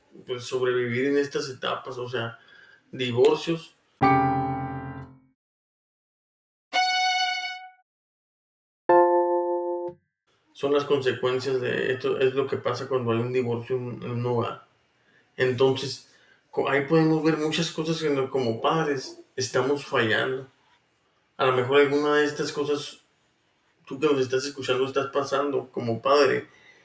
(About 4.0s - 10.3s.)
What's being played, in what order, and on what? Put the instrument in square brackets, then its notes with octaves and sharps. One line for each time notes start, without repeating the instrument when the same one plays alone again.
[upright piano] F1 C#3 G4 D6 C#7
[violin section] F#5
[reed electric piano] F4 C5 A5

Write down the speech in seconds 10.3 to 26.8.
son las consecuencias de esto, es lo que pasa cuando hay un divorcio en, un hogar. Entonces, ahí podemos ver muchas cosas que como padres estamos fallando. A lo mejor alguna de estas cosas, tú que nos estás escuchando, estás pasando como padre